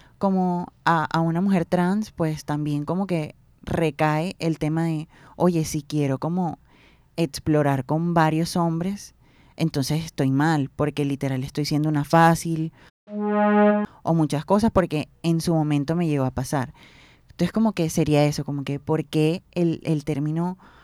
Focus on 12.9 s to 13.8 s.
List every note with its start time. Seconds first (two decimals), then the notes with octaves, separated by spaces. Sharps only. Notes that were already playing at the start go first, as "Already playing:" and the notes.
13.09 G#3